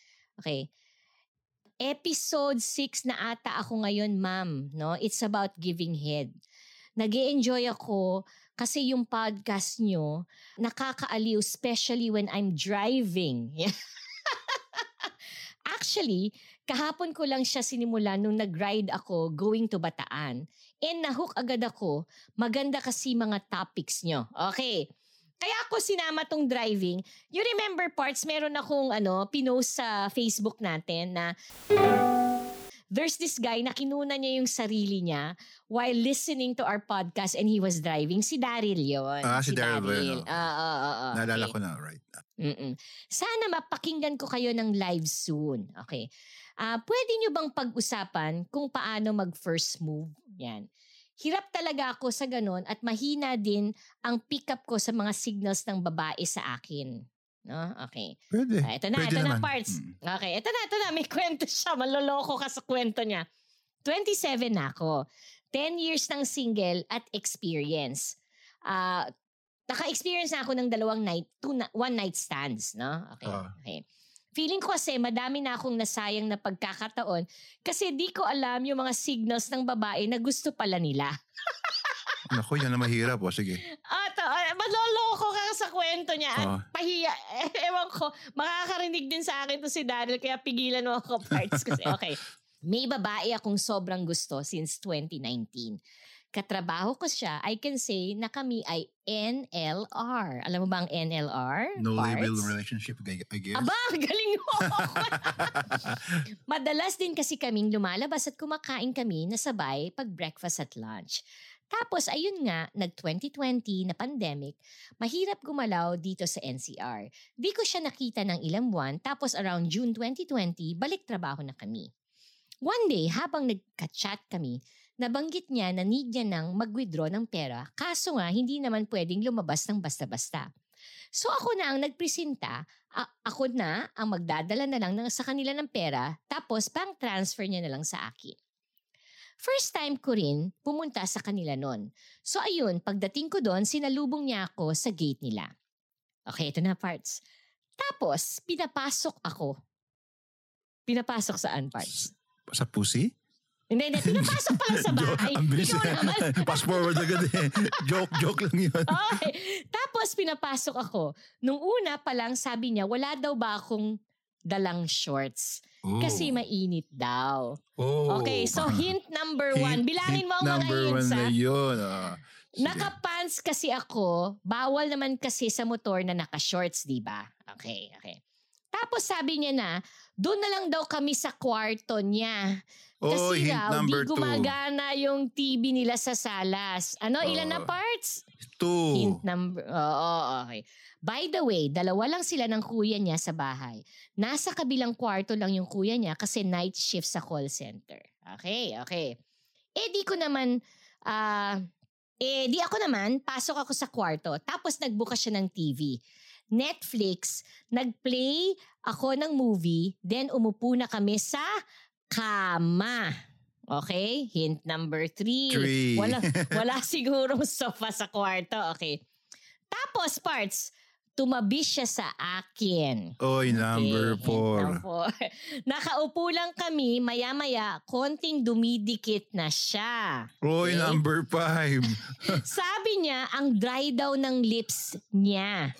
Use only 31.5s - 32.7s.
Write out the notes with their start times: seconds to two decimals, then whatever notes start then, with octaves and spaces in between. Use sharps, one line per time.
31.70 G#4
31.77 G4
31.83 B3